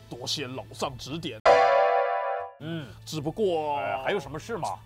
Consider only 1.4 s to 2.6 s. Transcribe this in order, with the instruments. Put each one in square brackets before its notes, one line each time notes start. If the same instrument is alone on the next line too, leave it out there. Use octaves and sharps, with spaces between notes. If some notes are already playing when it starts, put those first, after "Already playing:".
[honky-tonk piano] B4 C#5 D5 E5 F5 G5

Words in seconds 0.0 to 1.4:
多谢老上指点。